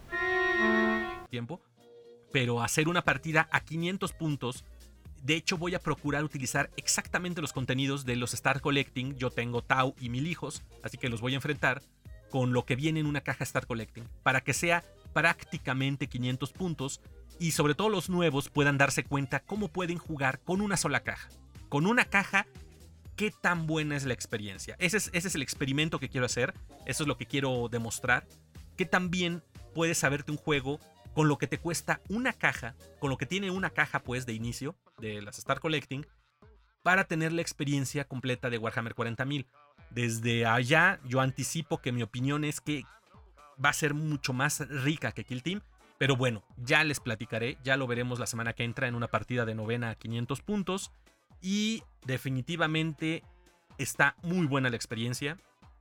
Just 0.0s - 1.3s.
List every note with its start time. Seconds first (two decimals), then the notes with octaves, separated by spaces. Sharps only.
0.12 F4 F#4 A#6
0.57 A3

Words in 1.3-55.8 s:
tiempo. Pero hacer una partida a 500 puntos de hecho, voy a procurar utilizar exactamente los contenidos de los Star Collecting. Yo tengo Tau y mil hijos, así que los voy a enfrentar con lo que viene en una caja Star Collecting, para que sea prácticamente 500 puntos y sobre todo los nuevos puedan darse cuenta cómo pueden jugar con una sola caja. Con una caja, qué tan buena es la experiencia. Ese es, el experimento que quiero hacer, eso es lo que quiero demostrar, que también puedes saberte un juego con lo que te cuesta una caja, con lo que tiene una caja pues de inicio de las Star Collecting, para tener la experiencia completa de Warhammer 40.000. Desde allá yo anticipo que mi opinión es que va a ser mucho más rica que Kill Team, pero bueno, ya les platicaré, ya lo veremos la semana que entra en una partida de novena a 500 puntos y definitivamente está muy buena la experiencia.